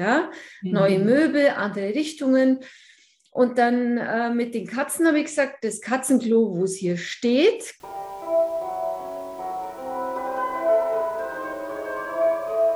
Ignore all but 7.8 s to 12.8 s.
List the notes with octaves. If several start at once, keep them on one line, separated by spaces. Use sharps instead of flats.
G3 A#4
E4
F#3
C#4
F#3 A#4
A#4
C4
B4
G3 B4
C5
B4
E4 A#4
A4
A#4
G#3 B4
C5
D#4 C5
C#5
G#3 C#5
C5
C#5
E4
C#5
D5
A3 D#5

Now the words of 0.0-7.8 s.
Ja? Mhm. Neue Möbel, andere Richtungen. Und dann äh, mit den Katzen habe ich gesagt, das Katzenklo, wo es hier steht,